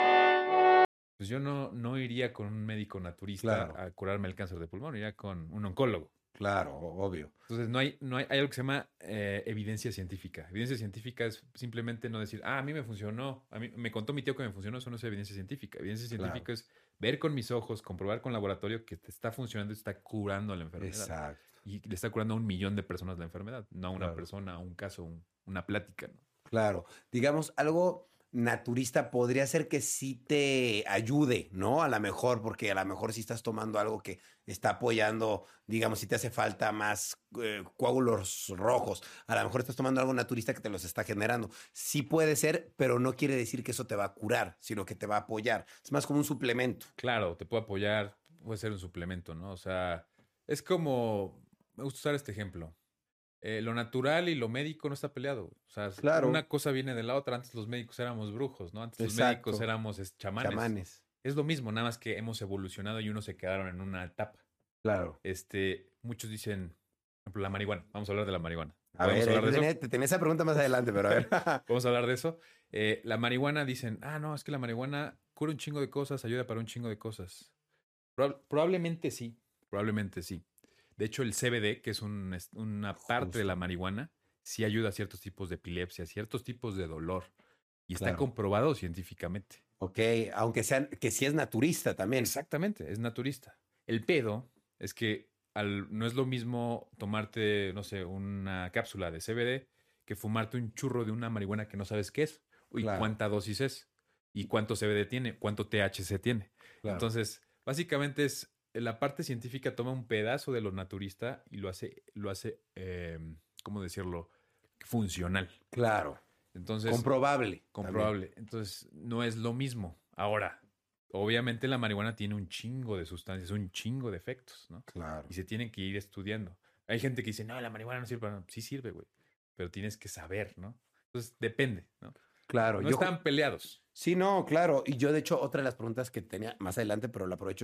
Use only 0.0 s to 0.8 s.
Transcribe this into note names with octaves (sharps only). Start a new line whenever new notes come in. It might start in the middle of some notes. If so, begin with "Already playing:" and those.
Already playing: A2 G#3 B3 D4 F#4
E2 B2 A3 D4 F#4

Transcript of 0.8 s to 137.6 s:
pues yo no, no iría con un médico naturista Claro. a curarme el cáncer de pulmón, iría con un oncólogo. Claro, obvio. Entonces no hay, no hay, hay algo que se llama eh, evidencia científica. Evidencia científica es simplemente no decir, ah, a mí me funcionó, a mí me contó mi tío que me funcionó, eso no es evidencia científica. Evidencia científica Claro. es ver con mis ojos, comprobar con laboratorio que te está funcionando y está curando la enfermedad. Exacto. Y le está curando a un millón de personas la enfermedad, no a una Claro. persona, a un caso, un- una plática. ¿no? Claro. Digamos, algo naturista podría ser que sí te ayude, ¿no? A lo mejor, porque a lo mejor si estás tomando algo que está apoyando, digamos, si te hace falta más eh, coágulos rojos, a lo mejor estás tomando algo naturista que te los está generando. Sí puede ser, pero no quiere decir que eso te va a curar, sino que te va a apoyar. Es más como un suplemento. Claro, te puede apoyar, puede ser un suplemento, ¿no? O sea, es como, me gusta usar este ejemplo. Eh, lo natural y lo médico no está peleado. güey. O sea, Claro. una cosa viene de la otra. Antes los médicos éramos brujos, ¿no? Antes los médicos éramos es, chamanes. Chamanes. Es lo mismo, nada más que hemos evolucionado y unos se quedaron en una etapa. Claro. Este, muchos dicen, por ejemplo, la marihuana. Vamos a hablar de la marihuana. A ¿Podemos ver, hablar de eso? tenía esa pregunta más adelante, pero a ver. Vamos a hablar de eso. Eh, la marihuana dicen, ah, no, es que la marihuana cura un chingo de cosas, ayuda para un chingo de cosas. Proba- probablemente sí, probablemente sí. De hecho, el CBD, que es un- es una parte Justo. de la marihuana, sí ayuda a ciertos tipos de epilepsia, ciertos tipos de dolor. Y está Claro. comprobado científicamente. ok, aunque sean, que sí es naturista también. Exactamente, es naturista. El pedo es que al- no es lo mismo tomarte, no sé, una cápsula de CBD que fumarte un churro de una marihuana que no sabes qué es y Claro. cuánta dosis es y cuánto CBD tiene, cuánto THC tiene. Claro. Entonces, básicamente es la parte científica toma un pedazo de lo naturista y lo hace, lo hace, eh, ¿cómo decirlo? Funcional. claro. Entonces, comprobable. comprobable. Entonces, no es lo mismo. Ahora, obviamente la marihuana tiene un chingo de sustancias, un chingo de efectos, ¿no? Claro. Y se tienen que ir estudiando. Hay gente que dice, no, la marihuana no sirve para nada. Sí sirve, güey. Pero tienes que saber, ¿no? Entonces, depende, ¿no? Claro. No yo- están peleados. Sí, no, claro. Y yo, de hecho, otra de las preguntas que tenía más adelante, pero la aprovecho,